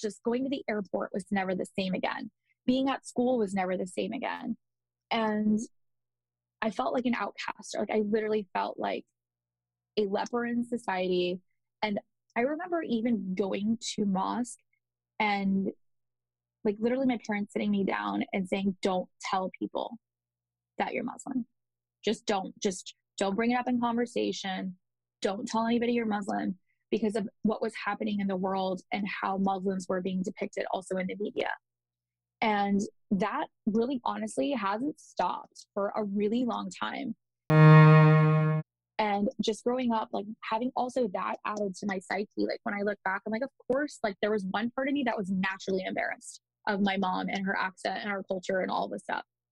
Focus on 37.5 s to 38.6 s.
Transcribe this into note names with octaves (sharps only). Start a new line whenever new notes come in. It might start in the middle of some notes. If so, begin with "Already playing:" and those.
Already playing: D#3